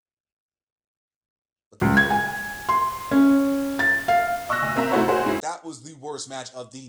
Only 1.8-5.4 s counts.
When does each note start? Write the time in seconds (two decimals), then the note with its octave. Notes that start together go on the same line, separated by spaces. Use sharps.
1.81 C#2
1.97 G#6
2.10 G#5
2.69 C6
3.11 C#4
3.79 A6
4.08 F5
4.49 D#5 C#6 E6 F#6 A#6
4.62 D2
4.76 A#3 C4 E5 A#5
4.91 A3 D#4 E4 F#4 C5 C#5
5.08 F#4 G#4 A#4 C5
5.26 G#2 E4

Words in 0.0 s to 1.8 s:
But